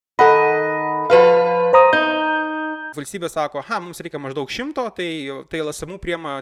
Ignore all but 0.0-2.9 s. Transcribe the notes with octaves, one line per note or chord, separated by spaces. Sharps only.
D#3 A4 D#5 F#5 B5
F3 B4 F5
C5 A#5 D#6
D#4 G6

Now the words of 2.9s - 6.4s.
valstybė sako, ha, mums reikia maždaug 100, tai, tai LSMU priema